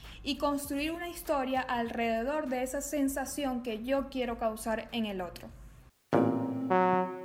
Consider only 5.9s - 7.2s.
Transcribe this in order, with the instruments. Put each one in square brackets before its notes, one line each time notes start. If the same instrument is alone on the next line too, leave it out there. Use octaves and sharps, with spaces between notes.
[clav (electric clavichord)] A1 A#2 [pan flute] C4
[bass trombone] F#3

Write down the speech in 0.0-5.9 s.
y construir una historia alrededor de esa sensación que yo quiero causar en el otro.